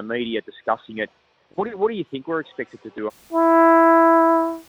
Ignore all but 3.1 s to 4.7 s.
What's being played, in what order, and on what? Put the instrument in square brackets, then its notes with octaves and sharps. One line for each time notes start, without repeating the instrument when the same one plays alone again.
[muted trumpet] E4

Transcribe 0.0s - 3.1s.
media discussing it. What do, what do you think we're expected to do?